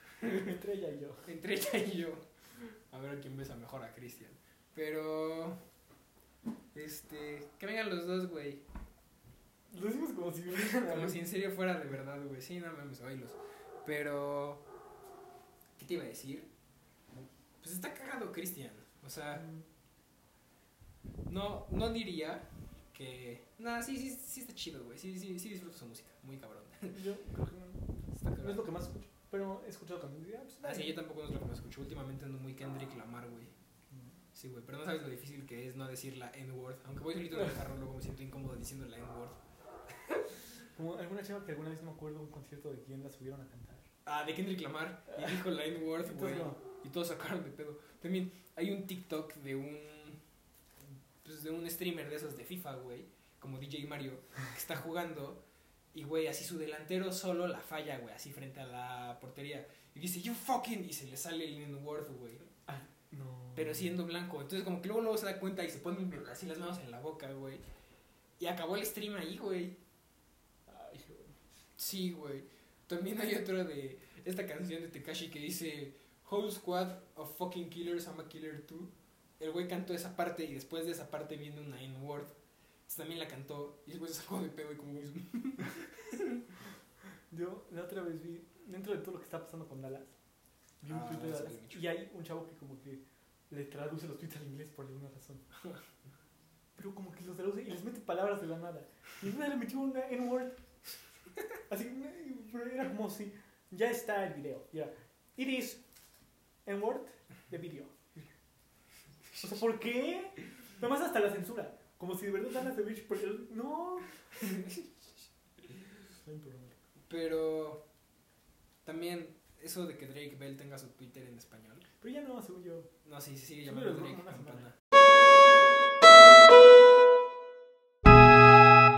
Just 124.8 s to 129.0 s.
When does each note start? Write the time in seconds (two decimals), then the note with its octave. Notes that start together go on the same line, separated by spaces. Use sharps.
124.93 C#5
126.02 E5
126.50 B4
128.06 B2 G#4 E5 G#5 D#6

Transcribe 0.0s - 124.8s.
Entre ella y yo. entre ella y yo. A ver quién besa mejor a Cristian. Pero. Este. Que vengan los dos, güey. Lo decimos como si Como si en serio fuera de verdad, güey. Sí, no mames, oílos. Pero. ¿Qué te iba a decir? Pues está cagado Cristian. O sea, no, no diría que. Nada, sí, sí, sí está chido, güey. Sí, sí, sí disfruto su música. Muy cabrón. Yo creo que no, Está no es lo que más escucho. Pero he escuchado canciones. ah, pues, Ah, sí, yo tampoco no es lo que me escucho. Últimamente ando muy Kendrick Lamar, güey. Sí, güey, pero no sabes lo difícil que es no decir la N-word. Aunque voy solito en el carro, luego me siento incómodo diciendo la N-word. Como alguna chava que alguna vez no me acuerdo un concierto de quién la subieron a cantar. Ah, de Kendrick Lamar. Y dijo la N-word, güey. No. Y todos sacaron de pedo. También hay un TikTok de un. Pues de un streamer de esos de FIFA, güey. Como DJ Mario. Que está jugando. Y, güey, así su delantero solo la falla, güey. Así frente a la portería. Y dice, you fucking. Y se le sale el N-word, güey. Ah, no. Pero siendo blanco. Entonces, como que luego, luego se da cuenta y se pone así las manos en la boca, güey. Y acabó el stream ahí, güey. Ay, güey. Sí, güey. También hay otro de esta canción de Tekashi que dice Whole squad of fucking killers, I'm a killer too. El güey cantó esa parte y después de esa parte viene una N-word. Entonces también la cantó y después se sacó de pedo y como. Yo la otra vez vi, dentro de todo lo que está pasando con Dallas, vi un Ah, tweet de Dallas y hay un chavo que como que le traduce los tweets al inglés por alguna razón. Pero como que los traduce y les mete palabras de la nada. Y una le metió una N-word. Así, pero era como si ya está el video. Y era, it is N-word de video. O sea, ¿por qué? Además hasta la censura. Como si de verdad Dallas de Beach, porque no. Pero también eso de que Drake Bell tenga su Twitter en español. Pero ya no, según yo. No, sí, sí, sigue Sí, llamando Drake Campana.